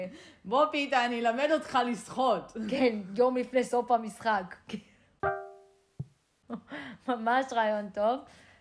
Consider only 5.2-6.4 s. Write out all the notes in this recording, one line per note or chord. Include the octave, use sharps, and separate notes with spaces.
G4 D#5 F5 G5